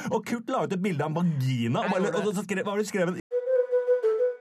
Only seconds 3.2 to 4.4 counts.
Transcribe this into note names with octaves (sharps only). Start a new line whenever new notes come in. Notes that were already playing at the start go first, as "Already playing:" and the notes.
B4
C5
B4
B4
B4
A4
B4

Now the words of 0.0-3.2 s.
Og Kurt la ut et bilde av en vagina. Og, bare, og så skrev, hva har du skrevet?